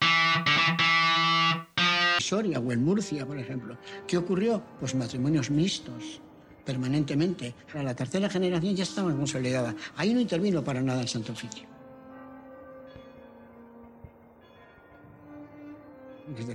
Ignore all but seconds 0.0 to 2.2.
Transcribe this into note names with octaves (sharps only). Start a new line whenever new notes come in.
E3
D3
E3
E3
F3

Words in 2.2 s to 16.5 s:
Soria o en Murcia, por ejemplo. ¿Qué ocurrió? Pues matrimonios mixtos, permanentemente. A la tercera generación ya estaba consolidada. Ahí no intervino para nada el Santo Oficio. Desde